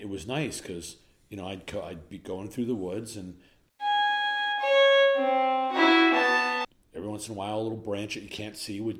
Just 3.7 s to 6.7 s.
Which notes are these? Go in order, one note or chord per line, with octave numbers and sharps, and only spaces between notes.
G#5
C#5
C4
E4 F#4
B3 A5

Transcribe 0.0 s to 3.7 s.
it was nice because you know I'd go, I'd be going through the woods and